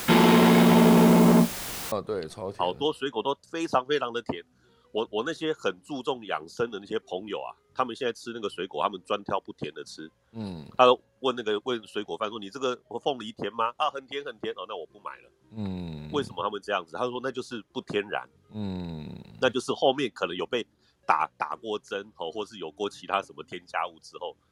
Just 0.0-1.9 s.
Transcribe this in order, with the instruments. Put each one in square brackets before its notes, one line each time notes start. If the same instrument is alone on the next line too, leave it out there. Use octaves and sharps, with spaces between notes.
[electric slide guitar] F3 A3 A#3 F4 F#4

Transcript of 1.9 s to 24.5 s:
哦，对，超甜。好多水果都非常非常的甜。我我那些很注重养生的那些朋友啊，他们现在吃那个水果，他们专挑不甜的吃。嗯。他问那个问水果贩说：“你这个凤梨甜吗？”啊，很甜很甜哦，那我不买了。嗯。为什么他们这样子？他说那就是不天然。嗯。那就是后面可能有被。打打过针哦，或是有过其他什么添加物之后